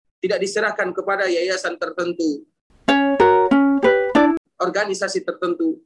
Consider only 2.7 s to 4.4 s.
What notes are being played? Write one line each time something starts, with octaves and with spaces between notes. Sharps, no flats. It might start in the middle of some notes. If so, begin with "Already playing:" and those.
C#4 C#5
F#4 A#4
C#4
G4 B4
D4 E4 D5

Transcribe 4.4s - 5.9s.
organisasi tertentu.